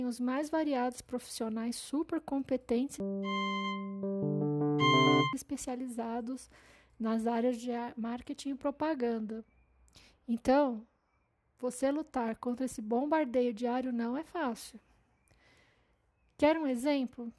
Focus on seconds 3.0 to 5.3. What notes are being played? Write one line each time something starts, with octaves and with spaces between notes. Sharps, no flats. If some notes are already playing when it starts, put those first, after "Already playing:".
Already playing: G3
C6
G3
D3
D3
D3
C3 C6
C3
D3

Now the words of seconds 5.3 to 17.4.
e especializados nas áreas de marketing e propaganda. Então, você lutar contra esse bombardeio diário não é fácil. Quer um exemplo